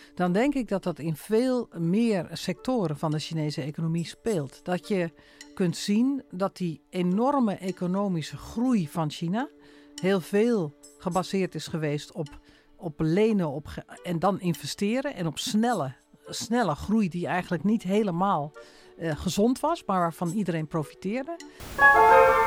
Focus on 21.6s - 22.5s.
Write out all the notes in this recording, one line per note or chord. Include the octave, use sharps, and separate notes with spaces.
C#5 G#5
A4 F5 A5
A4 C5 D#6
D6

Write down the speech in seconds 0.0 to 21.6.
dan denk ik dat dat in veel meer sectoren van de Chinese economie speelt. Dat je kunt zien dat die enorme economische groei van China heel veel gebaseerd is geweest op, op lenen op, en dan investeren en op snelle, snelle groei die eigenlijk niet helemaal gezond was, maar waarvan iedereen profiteerde.